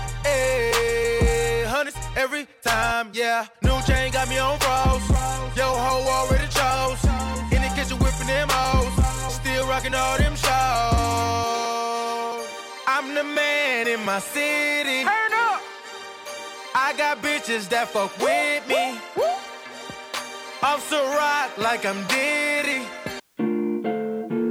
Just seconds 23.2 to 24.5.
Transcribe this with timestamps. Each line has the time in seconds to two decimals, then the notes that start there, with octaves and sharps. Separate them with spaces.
23.39 A3 D4 F4 A#4
23.84 A3 E4 A4 C5 F5
24.30 E3 A#3 F4 A4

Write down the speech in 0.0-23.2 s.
Ayy, hundreds every time, yeah. New chain got me on froze. Yo, ho already chose. In the kitchen whipping them hoes. Still rocking all them shows. I'm the man in my city. I got bitches that fuck with me. I'm so rock like I'm Diddy.